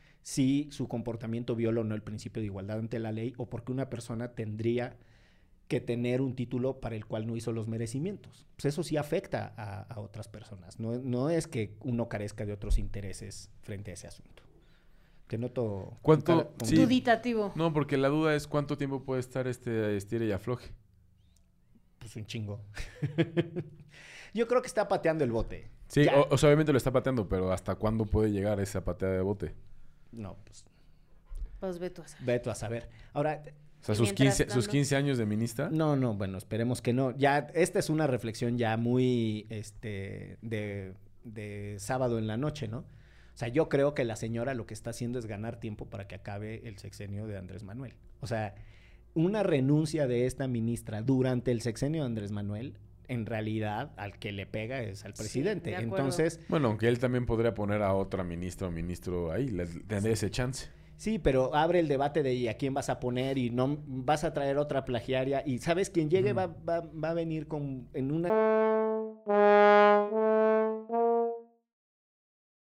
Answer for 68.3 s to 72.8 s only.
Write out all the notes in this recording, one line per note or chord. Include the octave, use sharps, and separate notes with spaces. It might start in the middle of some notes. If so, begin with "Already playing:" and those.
Already playing: A3
G#3
A3
A#3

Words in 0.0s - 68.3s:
si su comportamiento viola o no el principio de igualdad ante la ley o porque una persona tendría que tener un título para el cual no hizo los merecimientos. Pues eso sí afecta a, a otras personas. No, no es que uno carezca de otros intereses frente a ese asunto. Te noto... ¿Cuánto? Duditativo. No, porque la duda es cuánto tiempo puede estar este estire y afloje. Pues un chingo. Yo creo que está pateando el bote. Sí, o, sea, obviamente lo está pateando, pero ¿hasta cuándo puede llegar esa pateada de bote? No, pues... Pues veto a saber. Veto a saber. Ahora... O sea, sus 15, sus 15 años de ministra. No, no, bueno, esperemos que no. Ya, esta es una reflexión ya muy, este, de, de sábado en la noche, ¿no? O sea, yo creo que la señora lo que está haciendo es ganar tiempo para que acabe el sexenio de Andrés Manuel. O sea, una renuncia de esta ministra durante el sexenio de Andrés Manuel en realidad al que le pega es al presidente. Entonces, bueno, aunque él también podría poner a otra ministra o ministro ahí, le tendría ese chance. Sí, pero abre el debate de a quién vas a poner y no vas a traer otra plagiaria y sabes quién llegue va, va, va, a venir con en una